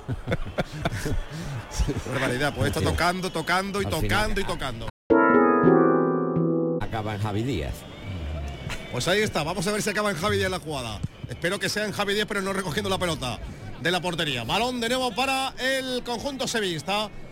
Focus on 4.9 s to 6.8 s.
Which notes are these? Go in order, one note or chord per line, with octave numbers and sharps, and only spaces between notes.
C4 D4 E4 A4 A#4 C#5
B3 G#4
E3 C4 F#4 G4
E3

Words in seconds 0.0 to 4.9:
pelota. Barbaridad, pues está tocando, tocando y Al tocando final y tocando.